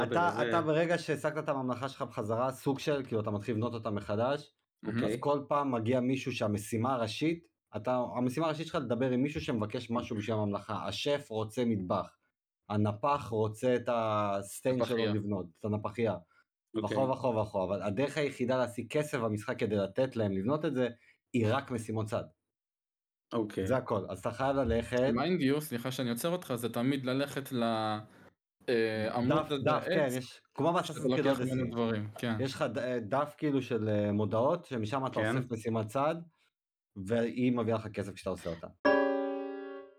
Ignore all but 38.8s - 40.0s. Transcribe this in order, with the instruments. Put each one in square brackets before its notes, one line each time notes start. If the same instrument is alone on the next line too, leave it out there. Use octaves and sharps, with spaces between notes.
[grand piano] C#4 G4 [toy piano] G#4 D5 B5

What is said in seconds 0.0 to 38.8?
אתה, איזה- אתה ברגע שהעסקת את הממלכה שלך בחזרה, סוג של, כאילו אתה מתחיל לבנות אותה מחדש, מהמם. אז כל פעם מגיע מישהו שהמשימה הראשית, אתה, המשימה הראשית שלך לדבר עם מישהו שמבקש משהו בשביל הממלכה, השף רוצה מטבח, הנפח רוצה את הסטיין שלו. לבנות, את הנפחייה, אוקיי. וכו' וכו' וכו', אבל הדרך היחידה להשיג כסף במשחק כדי לתת להם לבנות את זה, היא רק משימות צד, אוקיי. זה הכל, אז אתה חייב ללכת, מיינד יו, סליחה שאני עוצר אותך, זה תמיד ללכת לעמוד דף, דף, כן, יש, כמו ממנו אודיסי. דברים, כן. יש לך ד- דף כאילו של אה, מודעות שמשם אתה כן. אוסף משימת צד והיא מביאה לך כסף כשאתה עושה אותה.